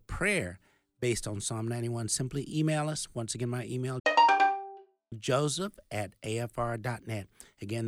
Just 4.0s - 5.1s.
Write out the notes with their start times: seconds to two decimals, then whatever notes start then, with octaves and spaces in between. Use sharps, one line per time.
4.06 D#5
4.17 A#5
4.29 G4
4.40 G4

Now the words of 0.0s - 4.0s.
prayer, based on Psalm 91, simply email us. Once again, my email,